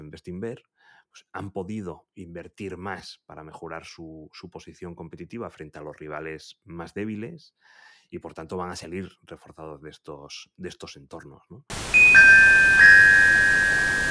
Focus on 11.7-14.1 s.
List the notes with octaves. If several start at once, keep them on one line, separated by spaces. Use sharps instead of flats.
D#7
G6 A6
G6 G#6 A#6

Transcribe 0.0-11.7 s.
en Bestinver, pues han podido invertir más para mejorar su, posición competitiva frente a los rivales más débiles y por tanto van a salir reforzados de estos, de estos entornos.